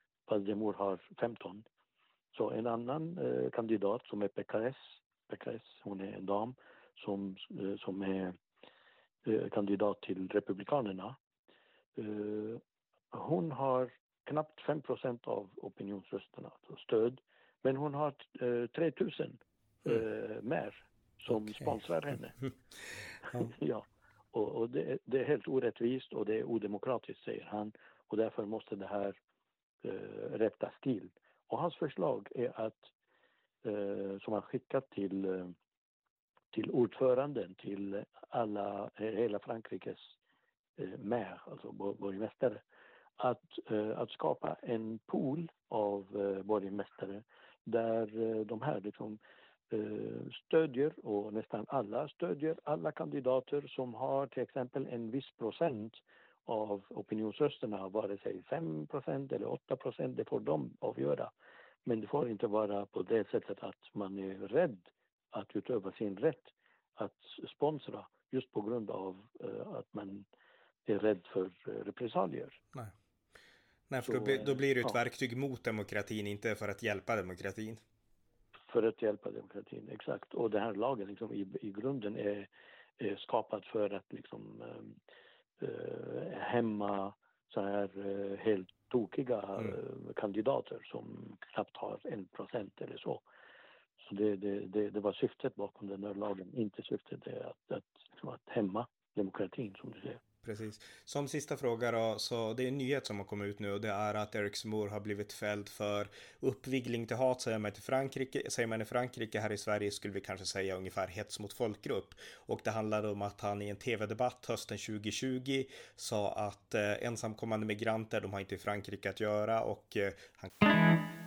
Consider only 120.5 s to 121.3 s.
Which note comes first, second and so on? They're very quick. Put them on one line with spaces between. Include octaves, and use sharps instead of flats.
G#3 D4 E4 E3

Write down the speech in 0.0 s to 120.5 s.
fast Zemur har 15. Så en annan eh, kandidat som är PKS, PKS, hon är en dam som, eh, som är Eh, kandidat till Republikanerna. Eh, hon har knappt 5% av opinionsrösterna, alltså stöd. Men hon har 3000 eh, mm. mer som okay. sponsrar henne. ja. ja. Och, och det, det, är helt orättvist och det är odemokratiskt, säger han. Och därför måste det här eh, rättas till. Och hans förslag är att, eh, som han skickat till eh, till ordföranden, till alla, hela Frankrikes eh, mer, alltså borgmästare, att, eh, att skapa en pool av eh, borgmästare där eh, de här liksom, eh, stödjer, och nästan alla stödjer alla kandidater som har till exempel en viss procent av opinionsrösterna, vare sig 5% eller 8% det får de avgöra. Men det får inte vara på det sättet att man är rädd att utöva sin rätt att sponsra just på grund av uh, att man är rädd för uh, repressalier. Nej, Nej för då, då, blir det ett ja. verktyg mot demokratin, inte för att hjälpa demokratin. För att hjälpa demokratin, exakt. Och den här lagen liksom, i, i grunden är, är skapad för att liksom, uh, hämma så här helt tokiga mm. kandidater som knappt har en procent eller så. Så det, det, det, det, var syftet bakom den här lagen, inte syftet är att, att, liksom att hämma demokratin som du säger. Precis. Som sista fråga då, så det är en nyhet som har kommit ut nu och det är att Eric Zemmour har blivit fälld för uppvigling till hat säger man, till Frankrike, säger man i Frankrike. Här i Sverige skulle vi kanske säga ungefär hets mot folkgrupp. Och det handlade om att han i en tv-debatt hösten 2020 sa att eh, ensamkommande migranter, de har inte i Frankrike att göra och eh, han